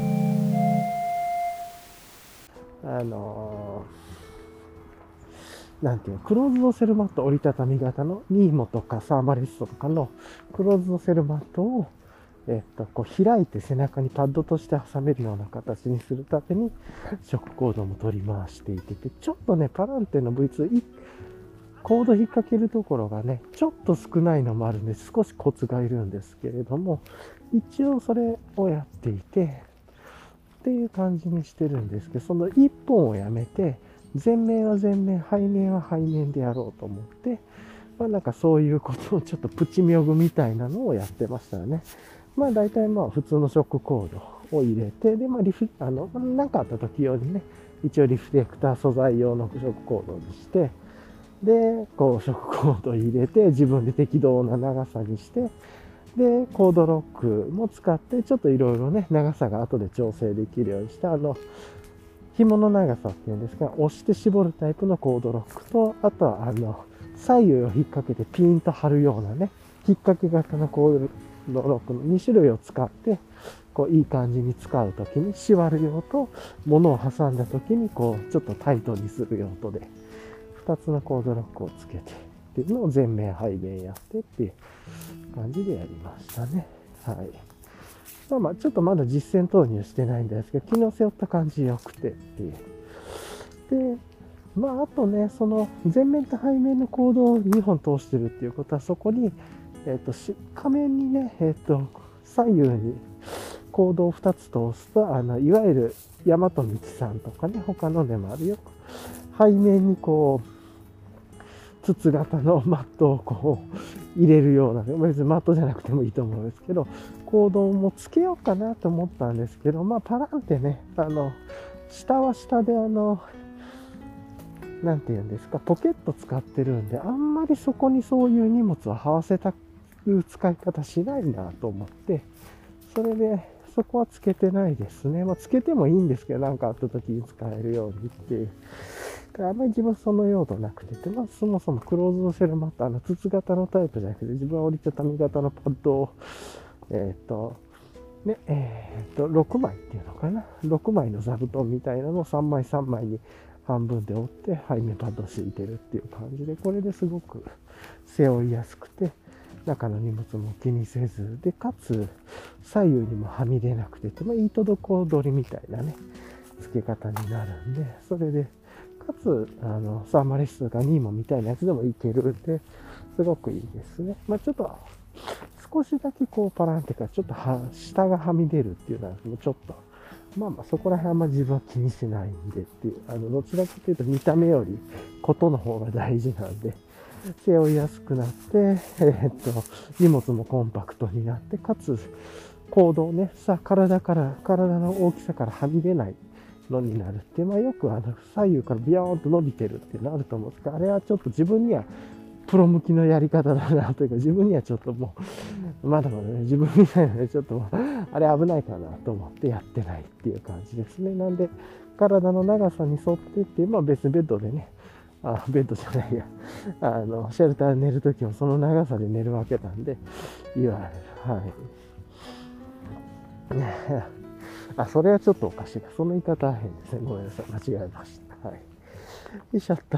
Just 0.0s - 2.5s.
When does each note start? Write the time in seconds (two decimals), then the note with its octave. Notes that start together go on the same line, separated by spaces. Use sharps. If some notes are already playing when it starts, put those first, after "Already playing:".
Already playing: D3 F3 G#3 G5
0.52 F5